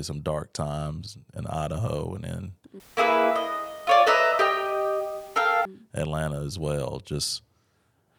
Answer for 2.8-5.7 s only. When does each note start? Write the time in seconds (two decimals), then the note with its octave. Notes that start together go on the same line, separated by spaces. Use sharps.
2.97 A#3 E4 G#4 B4
3.36 D#5
3.87 F4 C#5 D5
4.07 B4 D#5 E5 A#5
4.39 G4 D#5 G5
5.36 A4 A#4 F5 G5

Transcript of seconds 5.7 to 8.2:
Atlanta as well. Just